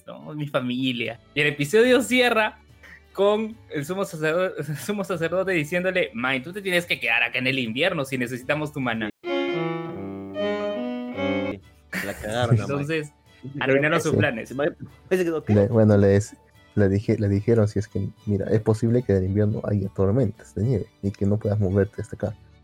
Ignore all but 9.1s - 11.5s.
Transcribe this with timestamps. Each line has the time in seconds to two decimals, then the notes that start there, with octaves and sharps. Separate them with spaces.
9.25 C#4 F4
9.55 E3
9.93 G2
10.35 G#3 D#5
10.74 B3
11.14 G2 C#4 C5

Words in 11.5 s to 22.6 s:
Sí, la cagaron. Entonces, arruinaron sus planes. Bueno, les, le, dije, le dijeron si es que, mira, es posible que en el invierno haya tormentas de nieve y que no puedas moverte hasta acá.